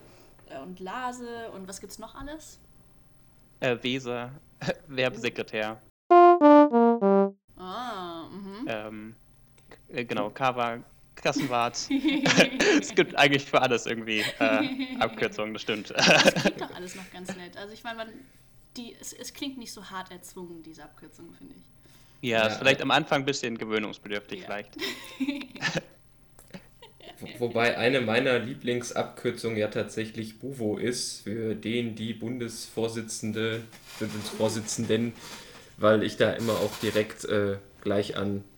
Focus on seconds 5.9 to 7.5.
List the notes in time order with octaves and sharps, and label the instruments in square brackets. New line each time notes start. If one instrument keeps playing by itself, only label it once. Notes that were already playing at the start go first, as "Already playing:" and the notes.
[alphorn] F4
D4
A#3
G3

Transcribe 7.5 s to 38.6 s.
Ah, mhm. Ähm, äh, genau, Kava, Kassenwart. es gibt eigentlich für alles irgendwie äh, Abkürzungen, das stimmt. Das klingt doch alles noch ganz nett. Also ich meine, die, es, es, klingt nicht so hart erzwungen, diese Abkürzung, finde ich. Ja, ja, ist vielleicht am Anfang ein bisschen gewöhnungsbedürftig, ja. vielleicht. Wobei eine meiner Lieblingsabkürzungen ja tatsächlich BUVO ist, für den die Bundesvorsitzende, Bundesvorsitzenden, weil ich da immer auch direkt äh, gleich an